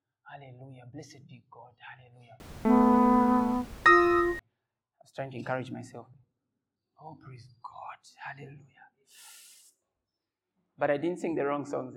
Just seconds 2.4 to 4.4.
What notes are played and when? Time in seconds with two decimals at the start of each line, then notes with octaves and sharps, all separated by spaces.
2.65 A3 B3
3.86 F4 D#6 E6 A#6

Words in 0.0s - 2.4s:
Hallelujah. Blessed be God. Hallelujah.